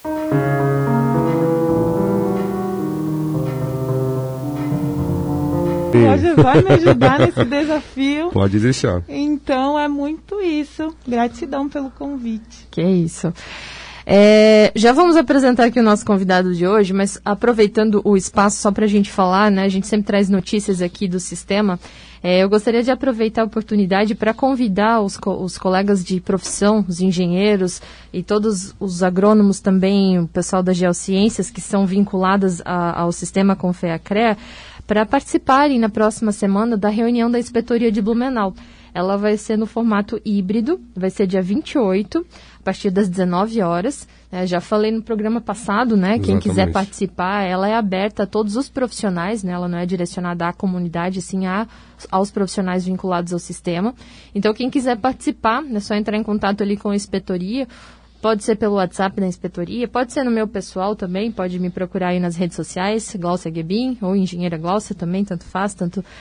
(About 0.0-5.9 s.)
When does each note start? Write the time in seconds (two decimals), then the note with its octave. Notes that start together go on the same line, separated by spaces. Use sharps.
0.05 D#4
0.31 C#3
0.60 C#3
0.87 A#3
1.14 E3
1.41 E3
1.68 A#1
1.97 G3
2.24 F#4
2.51 F#4
2.79 D#3
3.06 D#3
3.34 C3
3.61 C3
3.88 C3
4.16 C3
4.43 D3
4.71 F#1
4.98 F2
5.26 D3
5.53 F3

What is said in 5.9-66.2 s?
que o Roger vai me ajudar nesse desafio. Pode deixar. Então é muito isso. Gratidão pelo convite. Que isso. É, já vamos apresentar aqui o nosso convidado de hoje, mas aproveitando o espaço só para a gente falar, né? A gente sempre traz notícias aqui do sistema. É, eu gostaria de aproveitar a oportunidade para convidar os, co os colegas de profissão, os engenheiros e todos os agrônomos também, o pessoal das geociências que são vinculadas a, ao sistema Confeacrea, para participarem na próxima semana da reunião da Inspetoria de Blumenau. Ela vai ser no formato híbrido, vai ser dia 28, a partir das 19 horas. É, já falei no programa passado, né? Exatamente. Quem quiser participar, ela é aberta a todos os profissionais, né? Ela não é direcionada à comunidade, sim a, aos profissionais vinculados ao sistema. Então, quem quiser participar, é só entrar em contato ali com a inspetoria. Pode ser pelo WhatsApp da inspetoria, pode ser no meu pessoal também, pode me procurar aí nas redes sociais, Glaucia Gebin, ou Engenheira Glaucia também, tanto faz, tanto